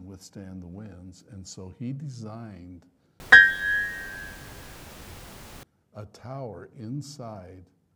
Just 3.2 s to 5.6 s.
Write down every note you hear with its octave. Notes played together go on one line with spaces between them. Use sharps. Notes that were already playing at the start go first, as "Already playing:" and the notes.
G6 G#6 A#6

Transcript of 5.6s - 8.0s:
a tower inside